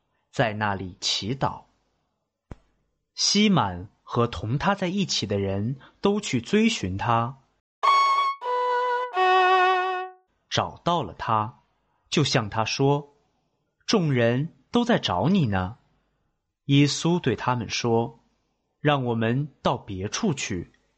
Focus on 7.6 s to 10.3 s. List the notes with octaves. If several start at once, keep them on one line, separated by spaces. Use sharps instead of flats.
C#6
B4
F#4